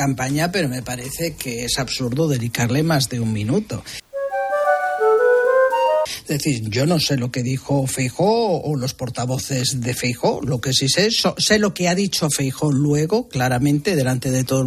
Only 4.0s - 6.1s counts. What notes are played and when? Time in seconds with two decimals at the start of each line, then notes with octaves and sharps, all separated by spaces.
4.14 C#5
4.31 G5
4.51 D5
4.66 F#5
4.81 F#5
5.00 A4
5.18 B4
5.45 C5
5.71 A#5
5.87 D#5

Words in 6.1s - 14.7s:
Es decir, yo no sé lo que dijo Feijó o los portavoces de Feijó, lo que sí sé, sé lo que ha dicho Feijó luego, claramente, delante de todo el